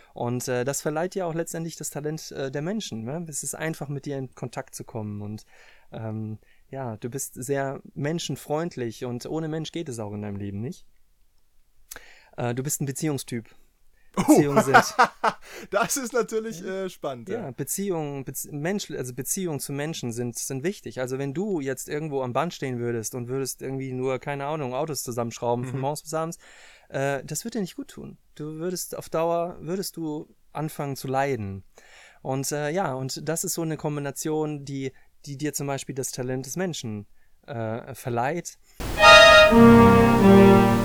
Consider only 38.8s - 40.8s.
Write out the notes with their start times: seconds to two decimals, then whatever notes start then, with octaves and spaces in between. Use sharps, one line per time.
39.02 D#5 E5 G#5 A#5 D#6 F6
39.51 G2 C3 A#3
40.20 A#2 G3